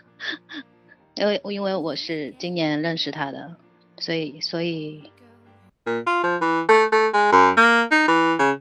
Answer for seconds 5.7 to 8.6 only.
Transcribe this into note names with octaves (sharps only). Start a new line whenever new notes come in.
A#2
F4
F3
E3
A3
A3
G#3
F#2
A#3
D#4
E3
C#3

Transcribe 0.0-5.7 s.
因为因为我是今年认识他的，所以所以